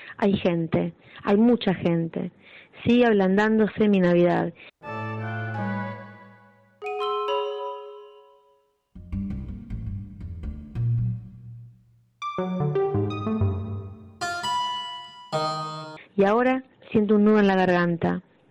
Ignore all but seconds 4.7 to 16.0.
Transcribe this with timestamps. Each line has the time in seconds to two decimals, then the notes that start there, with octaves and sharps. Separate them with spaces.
4.84 A2 A4 D5 A5
5.21 F4 G5 F#6
5.54 G3 B4 C#5 G#5
6.82 G#4 F#5 D#7
6.99 G#4 C6 E6 G7
7.28 G#4 C#5 B5 F7
8.95 F2
9.12 G2
9.30 C2
9.48 A#3
9.70 A1
9.86 G2
10.20 E2
10.43 D2
10.75 A#2
10.98 F#3
12.22 D6
12.38 F#3
12.60 D3
12.75 G4
12.94 G#2
13.10 D#6
13.26 A3
13.41 G2
14.21 F4
14.44 B5
15.33 D#3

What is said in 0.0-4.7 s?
hay gente, hay mucha gente. Sigue ablandándose mi Navidad